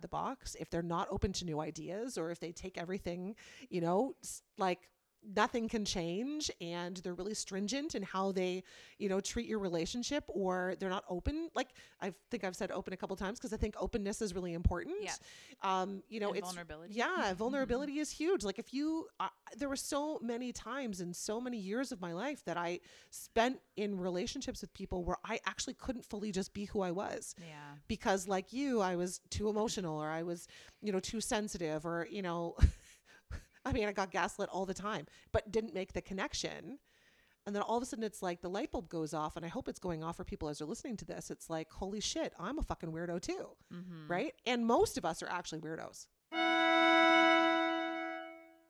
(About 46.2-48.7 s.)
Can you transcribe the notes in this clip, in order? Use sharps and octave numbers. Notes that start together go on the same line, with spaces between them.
E4 F#5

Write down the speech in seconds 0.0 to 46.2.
the box. If they're not open to new ideas or if they take everything, you know, like nothing can change and they're really stringent in how they you know treat your relationship or they're not open like i think i've said open a couple times because i think openness is really important Yeah. um you know And it's vulnerability. yeah vulnerability is huge like if you uh, there were so many times in so many years of my life that i spent in relationships with people where i actually couldn't fully just be who i was Yeah. because like you i was too emotional or i was you know too sensitive or you know i mean i got gaslit all the time but didn't make the connection. And then all of a sudden it's like the light bulb goes off and i hope it's going off for people as they're listening to this. It's like holy shit i'm a fucking weirdo too mm-hmm. right? And most of us are actually weirdos.